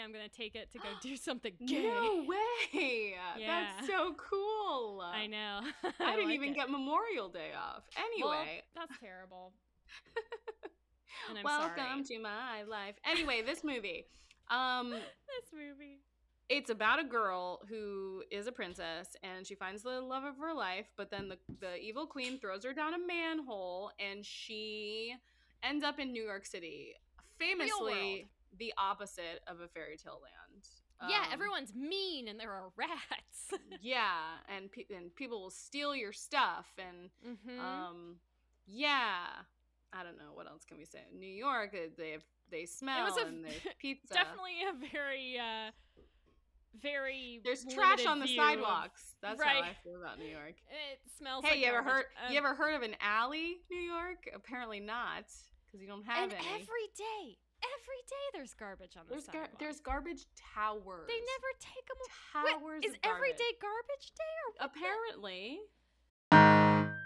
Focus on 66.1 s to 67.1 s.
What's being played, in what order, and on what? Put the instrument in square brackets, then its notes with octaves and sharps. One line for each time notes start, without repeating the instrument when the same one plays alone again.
[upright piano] G#2 D#3 G6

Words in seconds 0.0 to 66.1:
I'm gonna take it to go do something gay. No way! Yeah. That's so cool. I know. I, didn't like even it. get Memorial Day off. Well, Anyway, that's terrible. and I'm welcome sorry. to my life. Anyway, this movie. Um, this movie. It's about a girl who is a princess and she finds the love of her life but then the, the evil queen throws her down a manhole and she ends up in new york city famously the opposite of a fairy tale land yeah, Um, everyone's mean and there are rats. yeah and, pe- and people will steal your stuff and mm-hmm. um yeah i don't know what else can we say new york uh, they have they smell a and there's pizza Definitely a very, uh, very. there's trash on the of- sidewalks that's how i feel about new york It smells. Hey, like you ever garbage. heard? Um, you ever heard of an alley, New York? Apparently not, because you don't have And any. every day, every day, there's garbage on the there's gar- sidewalk. there's garbage towers. They never take them. towers. Is of every garbage. day garbage day or Apparently,